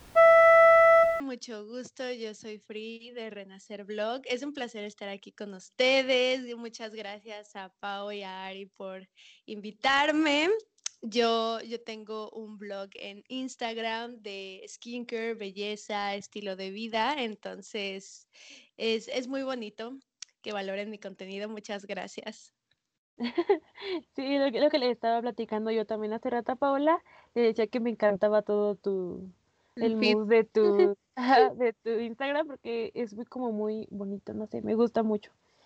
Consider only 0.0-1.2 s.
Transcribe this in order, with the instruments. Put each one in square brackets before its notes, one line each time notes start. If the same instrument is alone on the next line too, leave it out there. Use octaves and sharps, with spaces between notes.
[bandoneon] E5